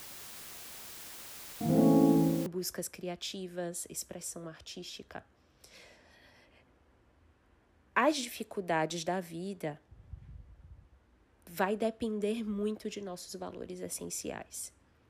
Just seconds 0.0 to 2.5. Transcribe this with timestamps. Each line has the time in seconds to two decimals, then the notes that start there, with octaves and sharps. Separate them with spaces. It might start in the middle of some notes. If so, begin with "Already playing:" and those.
1.61 A#3
1.65 E3
1.69 C4
1.73 A3
1.78 C#4